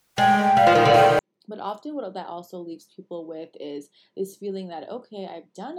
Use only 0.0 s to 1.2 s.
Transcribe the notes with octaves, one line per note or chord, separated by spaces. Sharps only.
G#3 G5
G3 F5
F3
D#3
D3
D#3 G5